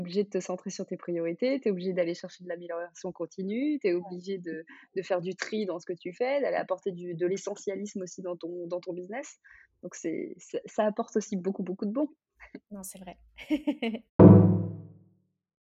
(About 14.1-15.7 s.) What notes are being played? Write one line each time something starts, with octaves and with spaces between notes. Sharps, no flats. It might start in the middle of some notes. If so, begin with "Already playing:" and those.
G#2 D3 E3 F#3